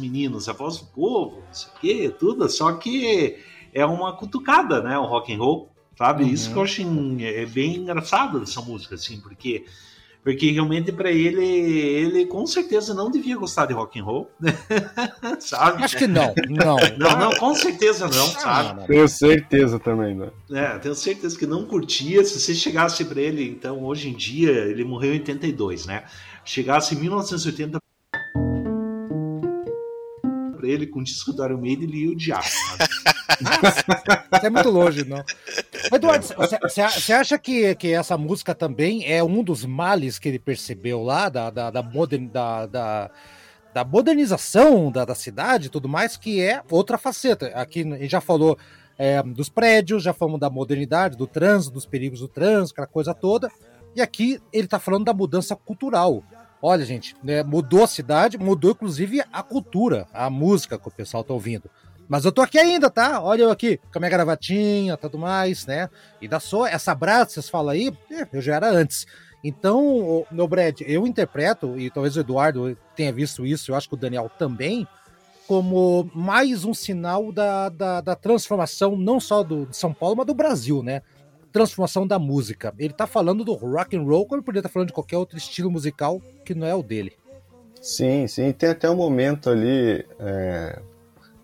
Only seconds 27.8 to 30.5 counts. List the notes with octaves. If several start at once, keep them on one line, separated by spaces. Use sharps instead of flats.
A6
E1
A3
D#3
F4
A#4
C4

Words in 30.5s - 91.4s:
para ele com o disco do Iron Maiden, ele ia odiar. Isso é muito longe, não. Eduardo, você acha que, que essa música também é um dos males que ele percebeu lá, da, da, da, da, da, da modernização da, da cidade e tudo mais, que é outra faceta? Aqui a gente já falou é, dos prédios, já falamos da modernidade, do trânsito, dos perigos do trânsito, aquela coisa toda. E aqui ele está falando da mudança cultural. Olha, gente, né, mudou a cidade, mudou inclusive a cultura, a música que o pessoal tá ouvindo. Mas eu tô aqui ainda, tá? Olha eu aqui, com a minha gravatinha, tudo mais, né? E da sua, essa brasa vocês falam aí, é, eu já era antes. Então, meu Brad, eu interpreto, e talvez o Eduardo tenha visto isso, eu acho que o Daniel também, como mais um sinal da, da, da transformação, não só do, de São Paulo, mas do Brasil, né? transformação da música. Ele tá falando do rock and roll, como ele poderia estar tá falando de qualquer outro estilo musical que não é o dele. Sim, sim. Tem até um momento ali é,